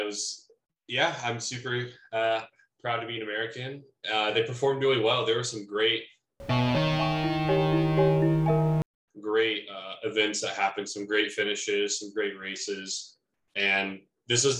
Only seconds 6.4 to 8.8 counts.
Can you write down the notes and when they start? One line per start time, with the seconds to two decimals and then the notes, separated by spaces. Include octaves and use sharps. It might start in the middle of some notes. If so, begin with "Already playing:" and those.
Already playing: C#5
6.49 B2 E5 G#5 C#6
6.74 D#3 C#5
6.99 E5 G#5 C#6
7.24 E4
7.48 G4 C#5 G#5
7.73 E4
7.97 G4 C#5 G#5
8.22 E4
8.46 A#4 E5 G#5